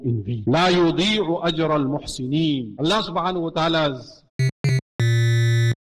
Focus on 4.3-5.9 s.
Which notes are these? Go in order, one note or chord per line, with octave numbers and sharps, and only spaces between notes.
C3
C#3
C3
A#2